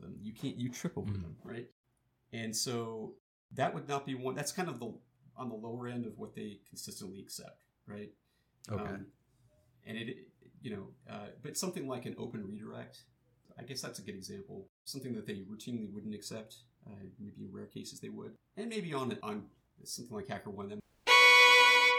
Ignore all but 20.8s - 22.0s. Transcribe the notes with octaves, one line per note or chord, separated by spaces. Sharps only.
B4 C#6